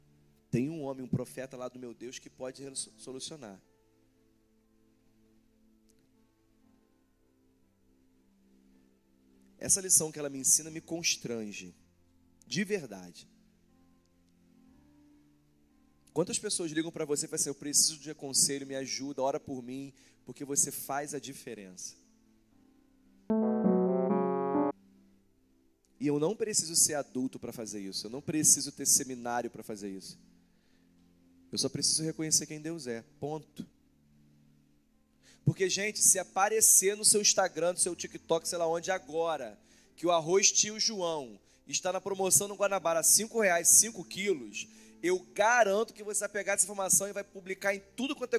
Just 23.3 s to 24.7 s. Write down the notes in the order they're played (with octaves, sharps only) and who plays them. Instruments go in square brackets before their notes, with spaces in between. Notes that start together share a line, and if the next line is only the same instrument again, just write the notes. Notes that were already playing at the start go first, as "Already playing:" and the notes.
Already playing: [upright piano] A3
[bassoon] B2
[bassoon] B2 [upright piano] F#3
[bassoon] C3
[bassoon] C#3 [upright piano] F#3
[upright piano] D4